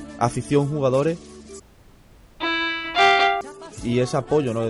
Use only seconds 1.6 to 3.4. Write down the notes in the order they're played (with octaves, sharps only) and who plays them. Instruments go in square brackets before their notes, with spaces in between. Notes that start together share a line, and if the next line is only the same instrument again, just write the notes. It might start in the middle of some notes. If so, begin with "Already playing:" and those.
[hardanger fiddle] E4
G4 F5